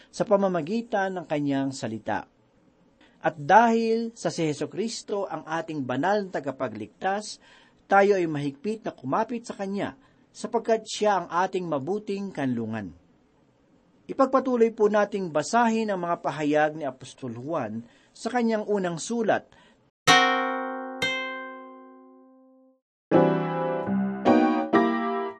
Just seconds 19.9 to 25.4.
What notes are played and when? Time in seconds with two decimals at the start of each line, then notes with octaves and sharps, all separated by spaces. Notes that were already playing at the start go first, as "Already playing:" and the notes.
20.08 C4 F#4 A#4 G5
21.02 C5
23.11 E3 G3 C4 D4 E4 F#4
23.87 C2
24.25 A#3 B3 D#4 F#4 C#5 G5
24.73 A#3 E4 G4 D6 A#6